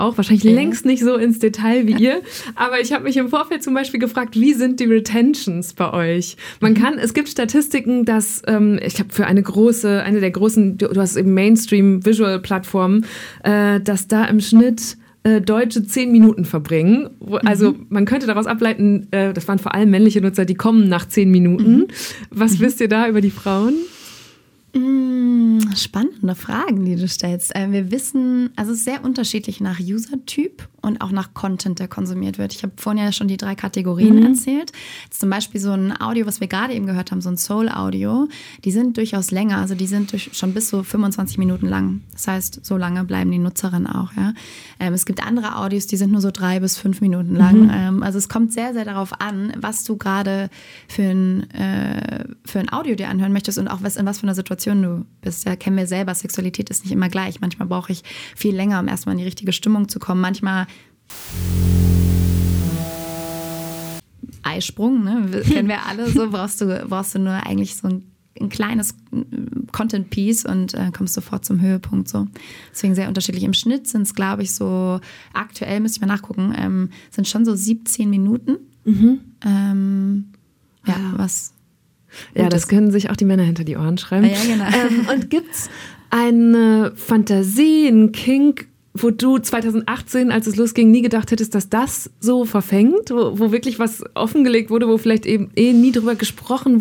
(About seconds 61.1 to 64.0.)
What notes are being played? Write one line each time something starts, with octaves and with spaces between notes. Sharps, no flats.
F1
E3